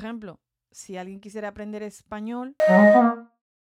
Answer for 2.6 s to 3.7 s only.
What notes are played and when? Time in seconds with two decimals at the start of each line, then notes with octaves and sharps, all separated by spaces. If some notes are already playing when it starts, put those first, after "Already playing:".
Already playing: D#5
2.69 F#3
2.77 G#3
2.94 B3
3.01 A#3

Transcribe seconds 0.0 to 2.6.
ejemplo, si alguien quisiera aprender español,